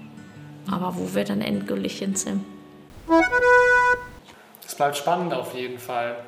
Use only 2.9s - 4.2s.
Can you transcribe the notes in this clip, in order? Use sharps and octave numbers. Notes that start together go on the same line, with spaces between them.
E4
F#5
B4
B4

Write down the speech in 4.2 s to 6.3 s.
Es bleibt spannend auf jeden Fall.